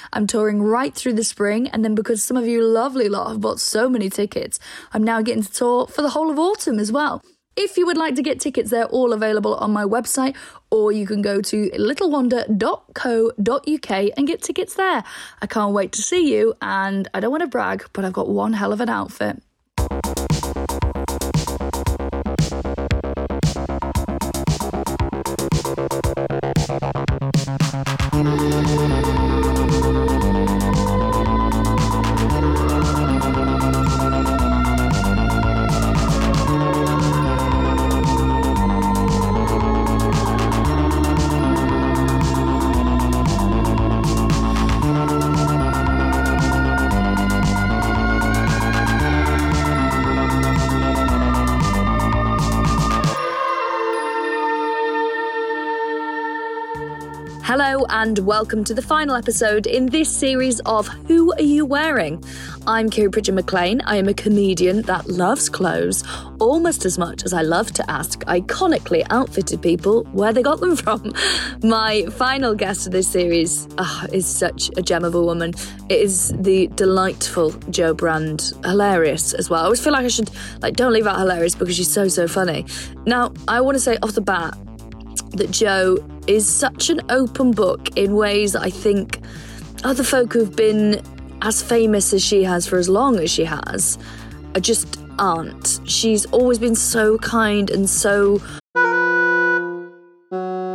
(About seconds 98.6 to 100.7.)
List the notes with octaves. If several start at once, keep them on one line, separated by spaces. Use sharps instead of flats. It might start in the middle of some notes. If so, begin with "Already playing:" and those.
F3 B4
A#4
B4
F#3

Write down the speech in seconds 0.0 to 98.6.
I'm touring right through the spring, and then because some of you lovely lot have bought so many tickets, I'm now getting to tour for the whole of autumn as well. If you would like to get tickets, they're all available on my website, or you can go to littlewander.co.uk and get tickets there. I can't wait to see you, and I don't want to brag, but I've got one hell of an outfit. And welcome to the final episode in this series of Who Are You Wearing? I'm Kiri Pritchard McLean. I am a comedian that loves clothes almost as much as I love to ask iconically outfitted people where they got them from. My final guest of this series oh, is such a gem of a woman. It is the delightful Jo Brand, hilarious as well. I always feel like I should like don't leave out hilarious because she's so so funny. Now, I want to say off the bat that Jo is such an open book in ways that I think other folk who've been as famous as she has for as long as she has are just aren't. She's always been so kind and so